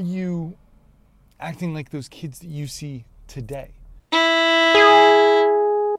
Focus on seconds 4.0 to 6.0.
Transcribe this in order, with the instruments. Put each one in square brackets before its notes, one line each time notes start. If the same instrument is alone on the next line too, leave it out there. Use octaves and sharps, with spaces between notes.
[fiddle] E4
[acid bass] G#4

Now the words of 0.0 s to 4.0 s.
you acting like those kids that you see today?